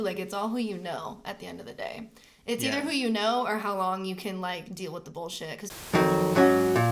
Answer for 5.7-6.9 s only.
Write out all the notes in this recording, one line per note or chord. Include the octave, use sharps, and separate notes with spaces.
F2 D#3 F#3
G#2 F#3 C#4 F#4
A#2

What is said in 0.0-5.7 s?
Like it's all who you know at the end of the day. It's Yeah. either who you know or how long you can like deal with the bullshit because